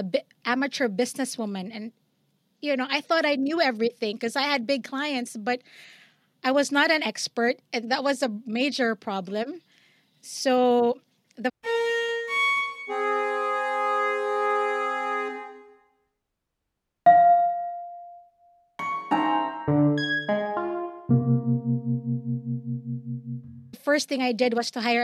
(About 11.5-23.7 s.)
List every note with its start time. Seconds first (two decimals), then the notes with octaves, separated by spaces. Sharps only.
11.64 A#4
12.28 C#6
12.89 C4 G#4
17.06 F5
18.79 C#6
19.11 C#4 D#4 C5 E5 G#5 A#5
19.68 D3
19.98 G#6
20.29 G#3
20.57 F4
21.09 C3 A#3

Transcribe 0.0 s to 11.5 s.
a bi- amateur businesswoman, and you know, I thought I knew everything because I had big clients, but I was not an expert, and that was a major problem. So the